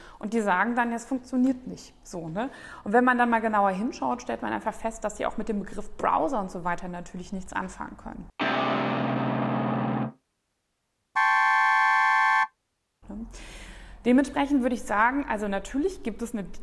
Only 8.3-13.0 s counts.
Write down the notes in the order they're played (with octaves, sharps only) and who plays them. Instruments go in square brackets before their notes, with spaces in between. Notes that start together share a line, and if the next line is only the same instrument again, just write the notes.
[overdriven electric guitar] D2 C3
[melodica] G5 A5 C6 C#6